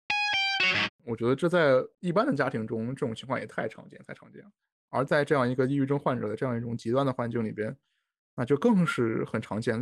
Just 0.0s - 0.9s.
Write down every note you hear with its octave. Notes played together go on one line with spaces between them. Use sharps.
G#5
G5
F#4 C#5
G#2 F#3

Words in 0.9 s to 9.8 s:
我觉得这在一般的家庭中这种情况也太常见，太常见了。而在这样一个抑郁症患者的这样一种极端的环境里边，那就更是很常见。